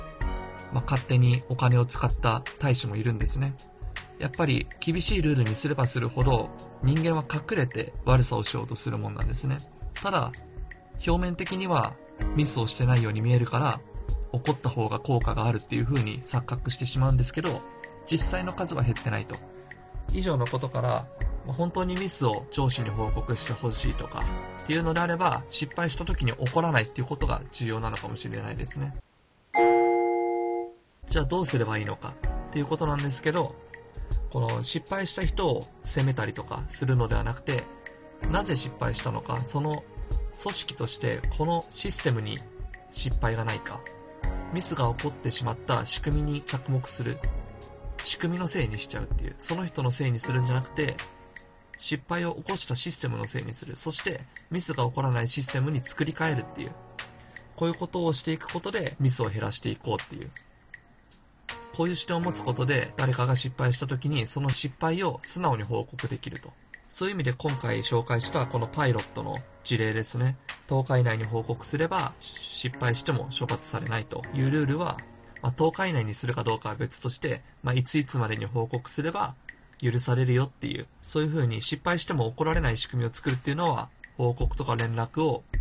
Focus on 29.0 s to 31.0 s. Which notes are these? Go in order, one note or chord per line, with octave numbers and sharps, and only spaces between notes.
F4 A#4 F5 G#5 C7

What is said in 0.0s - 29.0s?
まあ、勝手にお金を使った大使もいるんですね。やっぱり厳しいルールにすればするほど人間は隠れて悪さをしようとするもんなんですね。ただ、表面的にはミスをしてないように見えるから怒った方が効果があるっていう風に錯覚してしまうんですけど、実際の数は減ってないと。以上のことから、本当にミスを上司に報告してほしいとか、っていうのであれば、失敗した時に怒らないっていうことが重要なのかもしれないですね。